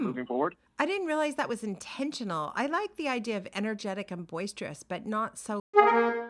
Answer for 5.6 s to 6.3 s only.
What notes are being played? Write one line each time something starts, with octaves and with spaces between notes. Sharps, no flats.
G#4
A#3
A#4
A#3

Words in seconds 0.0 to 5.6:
moving forward. I didn't realize that was intentional. I like the idea of energetic and boisterous, but not so